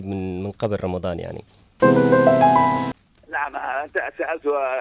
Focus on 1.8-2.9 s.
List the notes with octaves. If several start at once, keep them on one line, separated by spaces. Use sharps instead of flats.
C3 E3 G#3 B3 C5
B4
C5
E5
G#5
B5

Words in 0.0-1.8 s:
من من قبل رمضان يعني؟